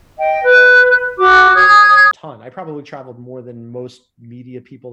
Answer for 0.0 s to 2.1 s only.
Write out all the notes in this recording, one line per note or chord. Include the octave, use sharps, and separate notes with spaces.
D#5 G5
B4
F#4 D6
C#5 D#6 G6 G#6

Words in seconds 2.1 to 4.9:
ton. I probably traveled more than most media people